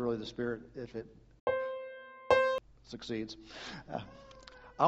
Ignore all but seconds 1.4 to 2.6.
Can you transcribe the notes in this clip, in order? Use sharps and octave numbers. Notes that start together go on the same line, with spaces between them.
C5
C5